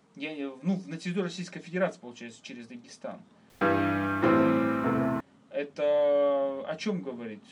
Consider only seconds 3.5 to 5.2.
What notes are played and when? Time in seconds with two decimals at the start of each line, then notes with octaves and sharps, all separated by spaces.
3.61 G2 E3 G3
4.22 A2 E3 G3 C4
4.83 E2 C3 E3 A3 E4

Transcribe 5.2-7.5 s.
Это о чем говорит?